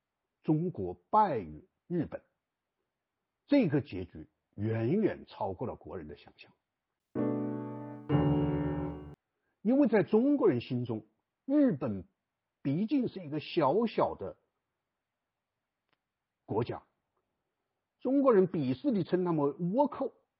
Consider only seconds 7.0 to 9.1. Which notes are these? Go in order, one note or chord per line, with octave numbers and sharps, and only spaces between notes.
B2 A3 D4
E1 D2 D3